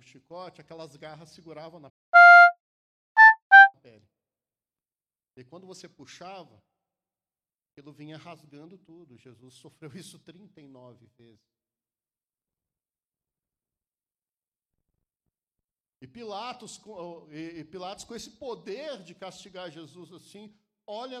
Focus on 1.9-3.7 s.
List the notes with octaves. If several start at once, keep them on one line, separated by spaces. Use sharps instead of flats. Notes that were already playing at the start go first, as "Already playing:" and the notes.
F5
A5
G5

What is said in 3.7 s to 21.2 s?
pele. E quando você puxava, aquilo vinha rasgando tudo. Jesus sofreu isso 39 vezes. E Pilatos, e Pilatos, com esse poder de castigar Jesus assim, olha